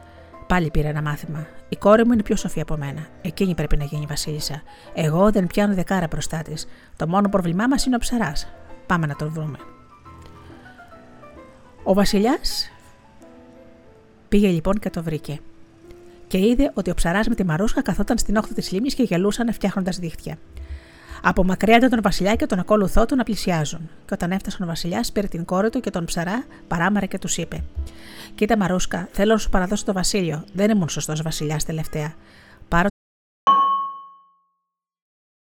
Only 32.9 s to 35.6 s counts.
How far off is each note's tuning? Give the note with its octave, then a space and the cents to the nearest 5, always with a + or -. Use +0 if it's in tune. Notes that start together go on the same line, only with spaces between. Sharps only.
C#6 -20